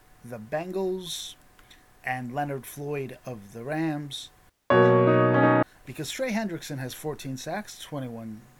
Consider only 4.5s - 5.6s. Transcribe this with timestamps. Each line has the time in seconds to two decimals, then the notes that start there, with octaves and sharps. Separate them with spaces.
4.70 B2 F#3 A#3 C#5
5.07 D#4
5.34 C#4
5.43 D#4